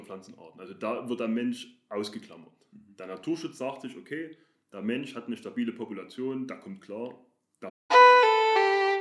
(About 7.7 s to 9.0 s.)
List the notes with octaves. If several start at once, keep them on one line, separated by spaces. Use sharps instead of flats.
B4
A4
G4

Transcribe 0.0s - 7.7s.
Pflanzenarten. Also da wird der Mensch ausgeklammert. Mhm. Der Naturschutz sagt sich, okay, der Mensch hat eine stabile Population, da kommt klar, da